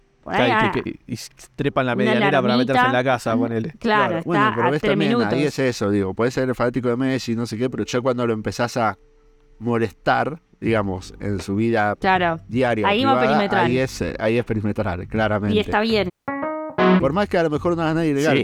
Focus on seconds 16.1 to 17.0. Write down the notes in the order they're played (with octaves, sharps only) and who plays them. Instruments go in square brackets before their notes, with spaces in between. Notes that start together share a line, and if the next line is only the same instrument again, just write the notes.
[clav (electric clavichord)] C#4
D#4
[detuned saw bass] F#3 [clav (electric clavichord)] G#3 B3 E4